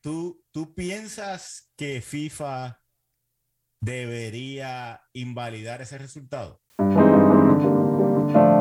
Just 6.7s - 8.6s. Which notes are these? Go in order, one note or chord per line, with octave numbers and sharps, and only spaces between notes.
G2
E3 G#3 C4 D#4
G2
E3 G#3 C4 D#4
D3
G3 A#3
D3
G3 A#3
D3
F3 A3 D4 F4